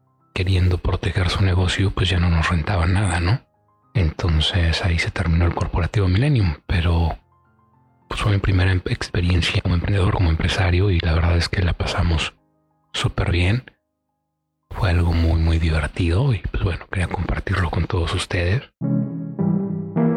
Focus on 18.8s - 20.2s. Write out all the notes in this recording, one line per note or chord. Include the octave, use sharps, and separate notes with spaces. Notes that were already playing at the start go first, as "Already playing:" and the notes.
C3 E3 G#3 C#4
G#2 E3 G3
E3 A#3 E4